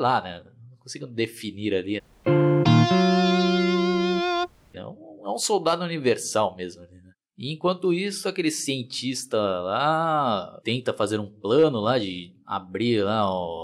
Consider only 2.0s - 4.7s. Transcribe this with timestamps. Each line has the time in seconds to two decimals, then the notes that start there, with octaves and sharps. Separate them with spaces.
2.26 D3 F4 C5
2.66 A#2 D#3 F4
2.91 F#3